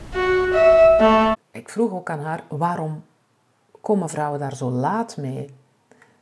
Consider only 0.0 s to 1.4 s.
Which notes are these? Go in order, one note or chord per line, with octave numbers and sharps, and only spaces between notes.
F#4
E5
A3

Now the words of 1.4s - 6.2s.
ik vroeg ook aan haar, waarom komen vrouwen daar zo laat mee?